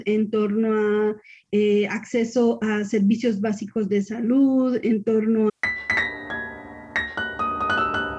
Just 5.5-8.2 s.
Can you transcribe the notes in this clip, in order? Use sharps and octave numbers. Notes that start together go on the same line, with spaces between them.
B6
B6
A#6
G#6
A#6
F#6
D#6
D#6
F#6
E6
F#6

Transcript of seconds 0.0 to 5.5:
en torno a eh, acceso a servicios básicos de salud, en torno